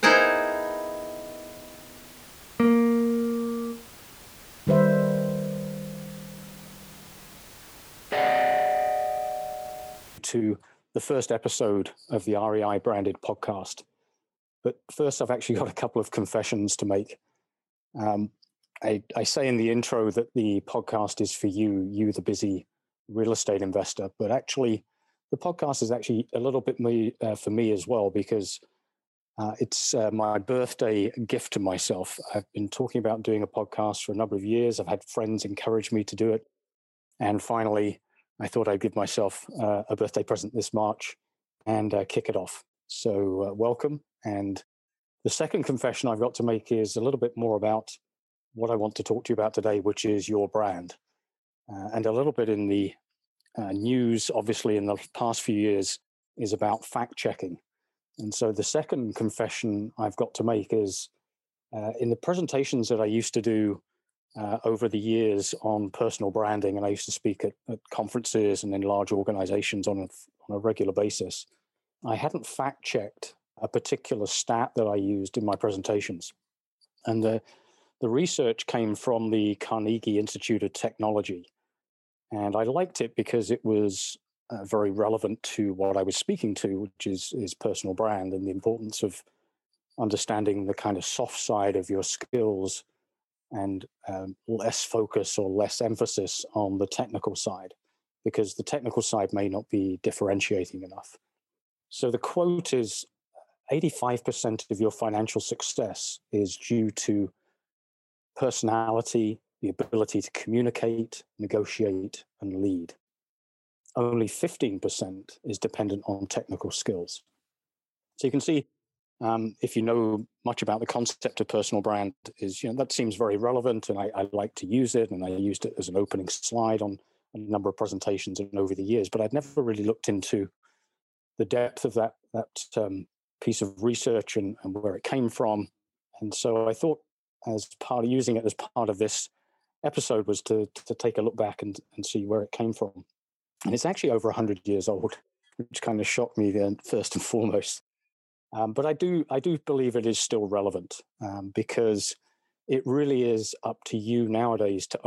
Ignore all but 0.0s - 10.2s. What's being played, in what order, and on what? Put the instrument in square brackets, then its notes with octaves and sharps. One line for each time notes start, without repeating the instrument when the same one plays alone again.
[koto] B3 D#4 E4 G#4 A#4 C5
[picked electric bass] A#3
[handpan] D#3 G3 B4 C5 E5
[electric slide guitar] G#4 D5 D#5 F#5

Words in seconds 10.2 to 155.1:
to the first episode of the REI branded podcast. But first, I've actually got a couple of confessions to make. Um, I, I, say in the intro that the podcast is for you, you, the busy real estate investor. But actually, the podcast is actually a little bit me, uh, for me as well because uh, it's uh, my birthday gift to myself. I've been talking about doing a podcast for a number of years. I've had friends encourage me to do it. And finally, I thought I'd give myself uh, a birthday present this March and uh, kick it off. So, uh, welcome. And the second confession I've got to make is a little bit more about what I want to talk to you about today, which is your brand. Uh, and a little bit in the uh, news, obviously, in the past few years, is about fact checking. And so the second confession I've got to make is uh, in the presentations that I used to do uh, over the years on personal branding, and I used to speak at, at conferences and in large organizations on a, on a regular basis, I hadn't fact checked a particular stat that I used in my presentations. And the, the research came from the Carnegie Institute of Technology. And I liked it because it was uh, very relevant to what I was speaking to, which is, is personal brand and the importance of understanding the kind of soft side of your skills and um, less focus or less emphasis on the technical side, because the technical side may not be differentiating enough. So the quote is 85% of your financial success is due to personality, the ability to communicate, negotiate, and lead. Only 15% is dependent on technical skills. So you can see, um, if you know much about the concept of personal brand, is you know that seems very relevant, and I, I like to use it, and I used it as an opening slide on a number of presentations and over the years. But I'd never really looked into the depth of that that um, piece of research and, and where it came from. And so I thought, as part of using it as part of this episode, was to to take a look back and, and see where it came from. And it's actually over 100 years old, which kind of shocked me then, first and foremost. Um, but I do I do believe it is still relevant um, because it really is up to you nowadays to